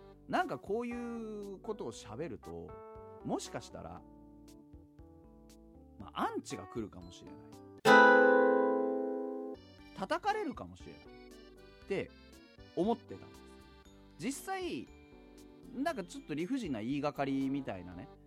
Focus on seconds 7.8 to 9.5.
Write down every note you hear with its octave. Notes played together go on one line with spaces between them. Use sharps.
A3 C4 E4 G#4 B4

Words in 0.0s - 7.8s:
なんかこういうことをしゃべるともしかしたら、まあ、アンチが来るかもしれない。